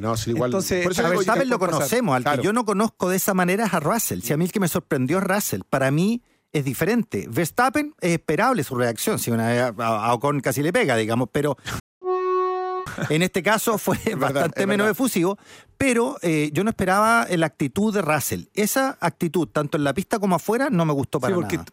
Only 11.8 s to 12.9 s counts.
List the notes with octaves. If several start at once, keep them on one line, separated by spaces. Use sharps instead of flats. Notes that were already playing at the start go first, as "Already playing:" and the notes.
F#4